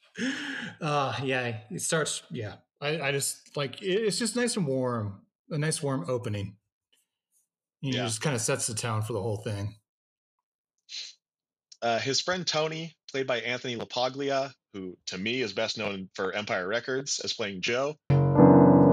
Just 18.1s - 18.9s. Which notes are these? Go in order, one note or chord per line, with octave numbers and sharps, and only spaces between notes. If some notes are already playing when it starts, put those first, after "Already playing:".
Already playing: F#1
F#2 E3 B3 D4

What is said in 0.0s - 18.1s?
uh yeah, it starts yeah. I, I just like it- it's just nice and warm. A nice warm opening. You know, Yeah. just kind of sets the tone for the whole thing. Uh, his friend Tony, played by Anthony LaPaglia, who to me is best known for Empire Records as playing Joe.